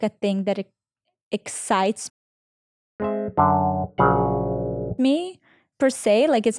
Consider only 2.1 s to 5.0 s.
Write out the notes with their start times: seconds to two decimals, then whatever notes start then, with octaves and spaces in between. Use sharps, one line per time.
3.00 G#3 C4 E5
3.37 F#2 D3
3.98 A#1 C#3 F#3 F5 F#5